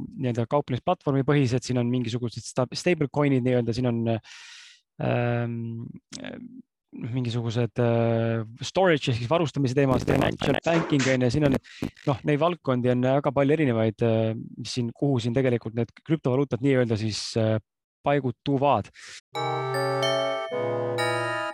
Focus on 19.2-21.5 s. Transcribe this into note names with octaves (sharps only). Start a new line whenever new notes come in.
C3 D#3 G4 A4 G#5
C#4 A6
E5 C#7
A#2 C#3 G#3 B3
E4 D#5 G#5 F6 A6 A#6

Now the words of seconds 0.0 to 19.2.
nii-öelda kauplemisplatvormi põhised, siin on mingisugused stable coin'id nii-öelda, siin on ähm, mingisugused äh, storage ehk siis varustamise teemad, banking on ju, siin on noh, neid valdkondi on väga palju erinevaid, äh, mis siin, kuhu siin tegelikult need krüptovaluutad nii-öelda siis äh, paigutuvad.